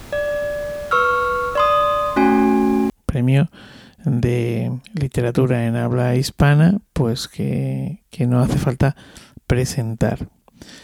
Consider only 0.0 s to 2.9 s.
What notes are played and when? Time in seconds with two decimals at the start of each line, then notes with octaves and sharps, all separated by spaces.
0.13 D5
0.91 B4 C#6 E6 F6
1.55 D5 C6 D#6
2.16 A3 C#4 F#4 G#5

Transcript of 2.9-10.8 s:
Premio de literatura en habla hispana, pues que, que no hace falta presentar.